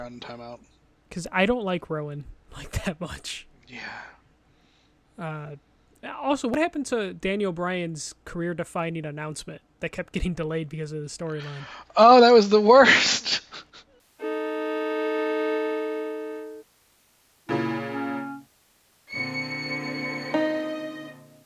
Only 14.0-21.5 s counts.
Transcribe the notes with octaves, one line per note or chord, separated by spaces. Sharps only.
D#4 A4
A#2 C#3 A#3 E4
C#4
A#2 D3 C4 C#7
D#4 D#5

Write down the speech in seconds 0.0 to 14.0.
around timeout. Because I don't like Rowan like that much. Yeah. Uh, also, what happened to Daniel Bryan's career-defining announcement that kept getting delayed because of the storyline? Oh, that was the worst.